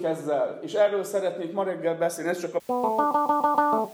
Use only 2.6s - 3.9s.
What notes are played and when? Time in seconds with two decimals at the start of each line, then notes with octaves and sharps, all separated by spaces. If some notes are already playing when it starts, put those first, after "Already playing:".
2.69 B3
2.84 A3
2.99 D4
3.14 D4
3.29 D4
3.44 D4
3.58 D4
3.73 A3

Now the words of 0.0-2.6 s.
ezzel, és erről szeretnék ma reggel beszélni, ez csak a